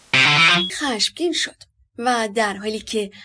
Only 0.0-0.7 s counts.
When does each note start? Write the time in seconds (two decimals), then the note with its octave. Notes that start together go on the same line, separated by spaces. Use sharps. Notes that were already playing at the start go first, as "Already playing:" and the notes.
0.14 C3
0.25 D3
0.37 E3
0.48 F3